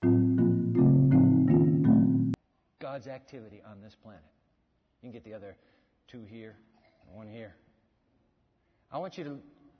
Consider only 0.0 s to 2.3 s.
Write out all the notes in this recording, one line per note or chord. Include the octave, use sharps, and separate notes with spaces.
A2 F#3 C4 F4
A#2 F3 A#3 F4
C#3 F#3 A3 C4 F4
A2 F3 C4 D#4
D#3 A#3 C#4 F4
A#2 F#3 A3 C4